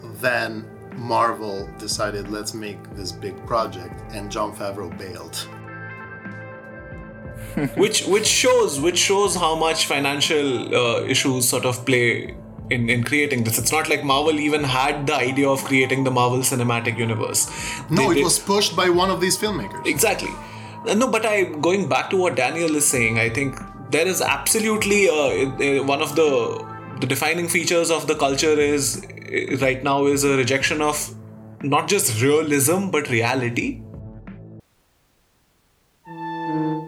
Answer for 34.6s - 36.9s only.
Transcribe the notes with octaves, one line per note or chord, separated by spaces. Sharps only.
E3 A5
D#3